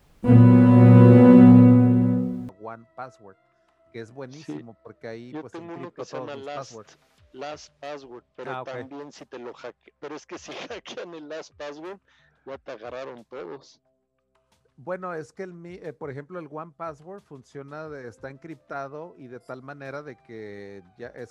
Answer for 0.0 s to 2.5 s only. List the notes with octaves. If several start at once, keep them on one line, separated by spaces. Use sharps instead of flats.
A#2 F#3 B3